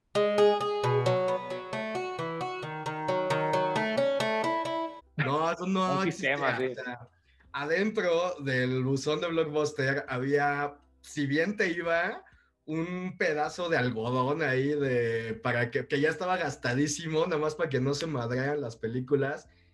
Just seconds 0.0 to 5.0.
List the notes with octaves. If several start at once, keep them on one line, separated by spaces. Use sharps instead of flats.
G#3
G#4
G#4
B2
F#3
B3
F#3
A3
F#4
E3
F#4
D#3
D#3
F#3
D#3
F#3
A3
C#4
A3
E4
E4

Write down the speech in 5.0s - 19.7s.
No, eso no un sistema, sí. adentro del buzón de Blockbuster había, si bien te iba, un pedazo de algodón ahí de para que, que ya estaba gastadísimo, nada más para que no se madrean las películas